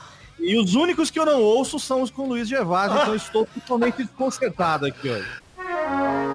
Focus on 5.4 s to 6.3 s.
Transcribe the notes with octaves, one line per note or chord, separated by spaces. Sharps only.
F#4
F4
D#4
F#2 C#4
C#3 A#3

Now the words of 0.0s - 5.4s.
e os únicos que eu não ouço são os com o Luiz Gervásio, então eu estou totalmente desconcertado aqui hoje.